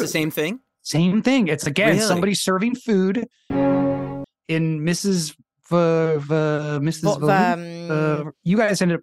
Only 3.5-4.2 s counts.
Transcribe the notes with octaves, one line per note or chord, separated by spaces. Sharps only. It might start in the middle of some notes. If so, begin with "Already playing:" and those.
Already playing: F#2 C#3 F#3 C#4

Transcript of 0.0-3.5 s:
the same thing. Same thing. It's again Really? somebody serving food